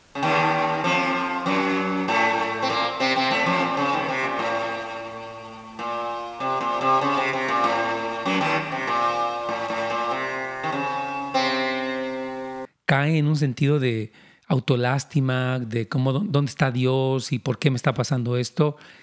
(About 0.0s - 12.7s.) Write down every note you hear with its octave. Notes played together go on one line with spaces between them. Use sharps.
C#3
D#2 D#3
F2 F3
F#2 F#3
A2 A3
C4
A#2 A#3
C3 C4
C3 C4
A2 A3
F2 F3
A#2
C#3
D#2 D#3
C3
A#2
A2
A#2
C3
A#2
C3
C#3
C3
C3
A#2
A2
F#2 F#3
D#2 D#3
C3
A#2
A2
A2
A#2
C3
D#3
C#3
C3 C4